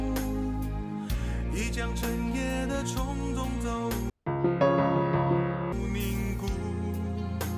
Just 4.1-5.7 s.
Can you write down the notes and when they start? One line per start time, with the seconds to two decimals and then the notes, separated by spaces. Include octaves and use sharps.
4.26 C#2
4.44 F3
4.61 C#3 C#5
4.78 C#2
4.96 C#3
5.13 C#2
5.31 F3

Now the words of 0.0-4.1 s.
已将整夜的冲动都